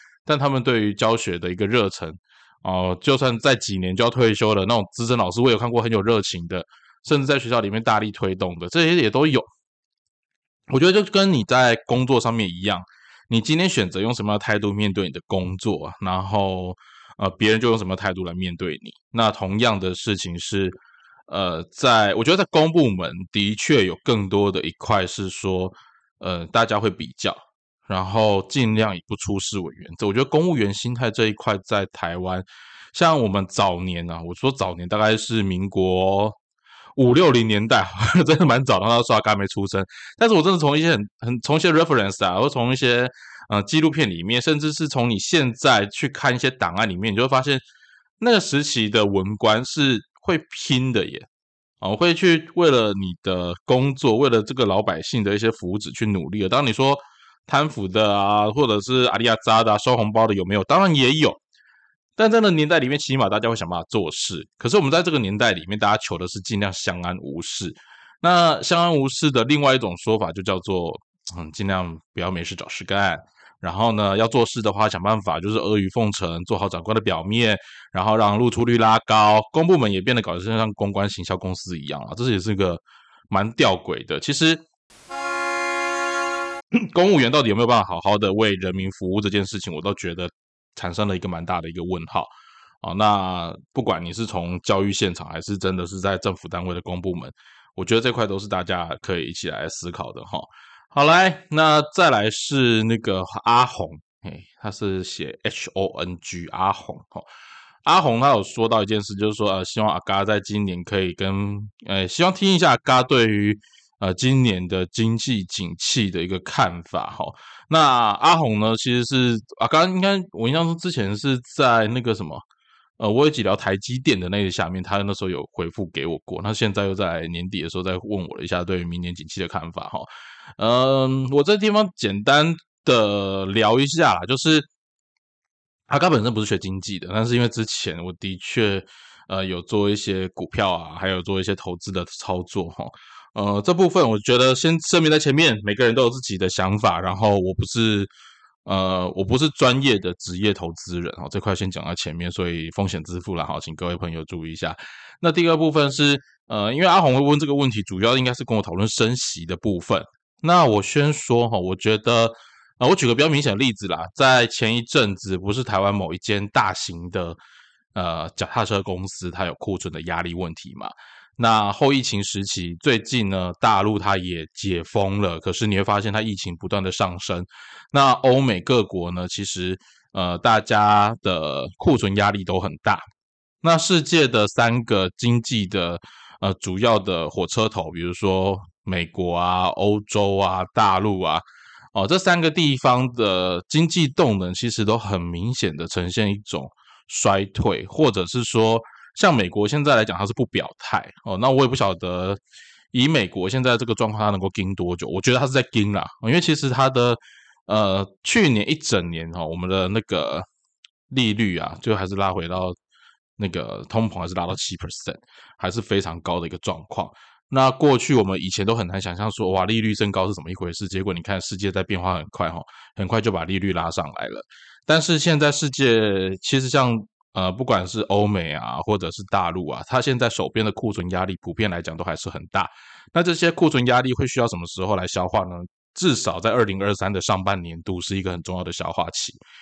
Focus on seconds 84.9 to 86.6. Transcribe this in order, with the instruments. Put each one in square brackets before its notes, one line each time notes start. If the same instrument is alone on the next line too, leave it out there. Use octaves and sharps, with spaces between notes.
[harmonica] C#4 F4 G#5